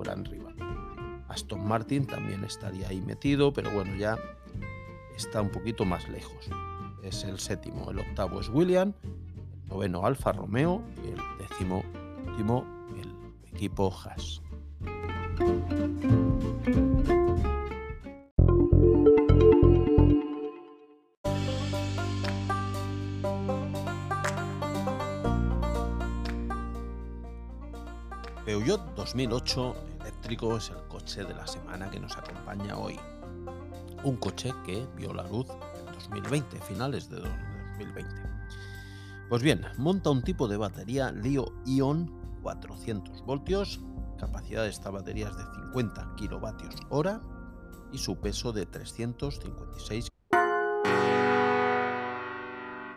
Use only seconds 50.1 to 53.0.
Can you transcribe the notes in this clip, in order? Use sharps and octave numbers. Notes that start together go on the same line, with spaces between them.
F4 G#4 F#6
G2 B2 B3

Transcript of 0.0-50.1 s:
gran rival. Aston Martin también estaría ahí metido, pero bueno, ya está un poquito más lejos. Es el séptimo, el octavo es William, el noveno Alfa Romeo y el décimo último el equipo Haas. Peugeot 2008 eléctrico es el coche de la semana que nos acompaña hoy. Un coche que vio la luz en 2020, finales de 2020. Pues bien, monta un tipo de batería Lio-Ion 400 voltios, capacidad de esta batería es de 50 kilovatios hora y su peso de 356